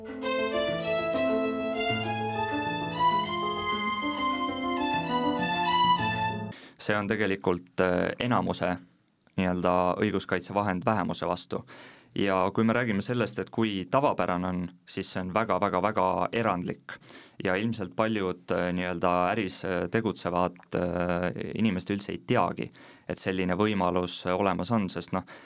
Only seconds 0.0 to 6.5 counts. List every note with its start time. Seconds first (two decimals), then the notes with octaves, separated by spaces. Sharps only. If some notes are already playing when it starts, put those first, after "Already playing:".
Already playing: A3
0.08 C4
0.23 A3 C5
0.38 A3
0.53 E4 D5
0.68 E3
0.83 A4 E5
0.99 E4
1.14 C4 E5
1.29 A3
1.45 A3
1.59 A3
1.75 A3 F5
1.90 A2
2.05 E4 G#5
2.21 A3
2.35 G#4 A5
2.51 D4
2.66 E3
2.81 E3
2.96 F4 B5
3.11 G#3
3.26 F4 C6
3.42 G#4
3.57 G#4
3.72 G#3
3.87 G#3
4.02 D4
4.17 C4 C6
4.33 F4
4.48 C4
4.63 F4
4.78 D4 A5
4.94 E3
5.08 B3 B5
5.24 D4
5.39 F3 A5
5.53 F4
5.69 F4 B5
5.84 F3
5.99 A2 A5
6.14 A2
6.30 G#3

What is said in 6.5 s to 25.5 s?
see on tegelikult enamuse nii-öelda õiguskaitsevahend vähemuse vastu. Ja kui me räägime sellest, et kui tavapärane on, siis see on väga-väga-väga erandlik. Ja ilmselt paljud nii-öelda äris tegutsevad inimesed üldse ei teagi, et selline võimalus olemas on, sest noh,